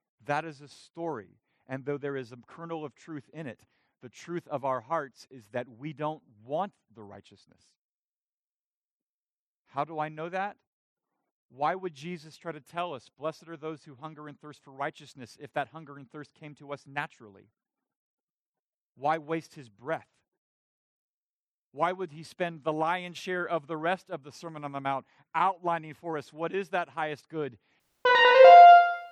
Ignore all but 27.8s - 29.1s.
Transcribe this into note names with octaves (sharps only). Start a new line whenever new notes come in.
B4
A#5
B4
C5
F5